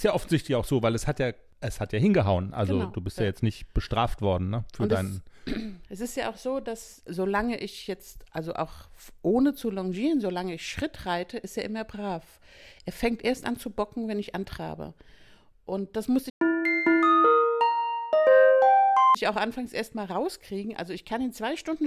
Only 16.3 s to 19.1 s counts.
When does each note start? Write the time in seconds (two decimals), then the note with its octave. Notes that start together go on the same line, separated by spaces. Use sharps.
16.41 E4
16.65 C7
16.86 E4
17.03 D#6
17.24 A#4
17.61 A#5
18.13 D#5
18.27 C5
18.62 G5
18.97 C6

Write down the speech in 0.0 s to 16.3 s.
ja offensichtlich auch so, weil es hat ja, es hat ja hingehauen. Also Genau, du bist ja. ja. jetzt nicht bestraft worden, ne? Für Und deinen. Es ist ja auch so, dass solange ich jetzt, also auch ohne zu longieren, solange ich Schritt reite, ist er immer brav. Er fängt erst an zu bocken, wenn ich antrabe. Und das musste